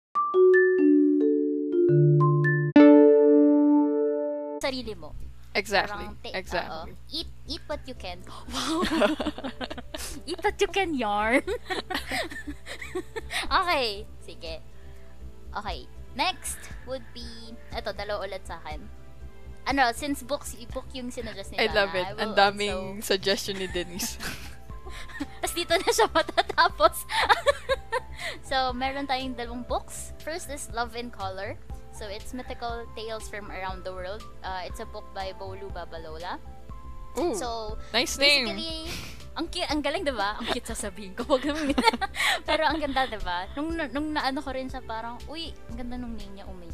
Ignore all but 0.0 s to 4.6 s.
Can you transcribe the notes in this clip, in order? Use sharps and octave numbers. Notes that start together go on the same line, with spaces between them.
D6
F#4
A6
D4
A4
F4
D3
C6
A6
D4 A4